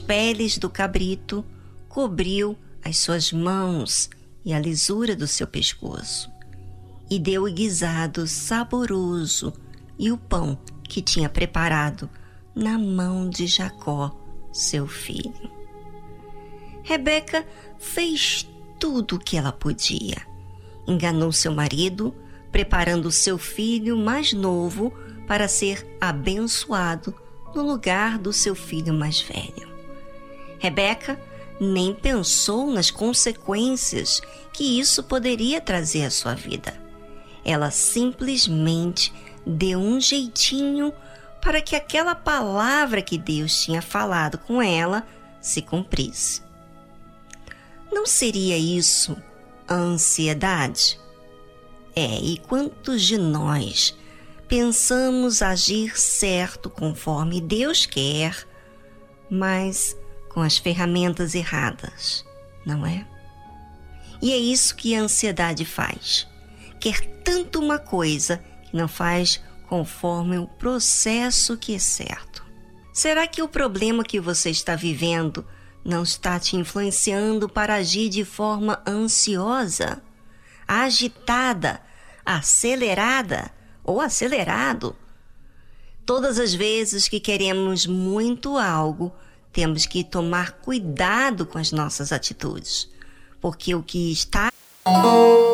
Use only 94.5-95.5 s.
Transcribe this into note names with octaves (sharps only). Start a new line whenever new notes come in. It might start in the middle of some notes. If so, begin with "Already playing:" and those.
F#3
E4
A#3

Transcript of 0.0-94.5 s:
peles do cabrito cobriu as suas mãos e a lisura do seu pescoço. E deu o guisado saboroso e o pão que tinha preparado na mão de Jacó, seu filho. Rebeca fez tudo o que ela podia. Enganou seu marido, preparando seu filho mais novo para ser abençoado no lugar do seu filho mais velho. Rebeca nem pensou nas consequências que isso poderia trazer à sua vida. Ela simplesmente deu um jeitinho para que aquela palavra que Deus tinha falado com ela se cumprisse. Não seria isso ansiedade? É, e quantos de nós pensamos agir certo conforme Deus quer, mas com as ferramentas erradas, não é? E é isso que a ansiedade faz. Quer tanto uma coisa que não faz conforme o processo que é certo. Será que o problema que você está vivendo não está te influenciando para agir de forma ansiosa, agitada, acelerada ou acelerado. Todas as vezes que queremos muito algo, temos que tomar cuidado com as nossas atitudes, porque o que está